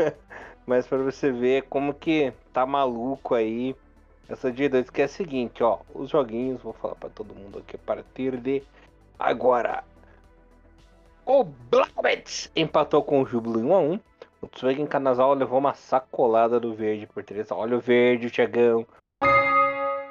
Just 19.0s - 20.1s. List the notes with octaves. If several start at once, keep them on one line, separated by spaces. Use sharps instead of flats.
C#4 D#6 C7